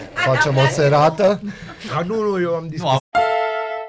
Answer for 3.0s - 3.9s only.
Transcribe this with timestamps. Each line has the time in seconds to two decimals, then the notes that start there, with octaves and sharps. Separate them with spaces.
3.15 A4 E5 F5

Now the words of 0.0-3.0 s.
Facem o serată. A, nu, nu, eu am Nu, a discutat.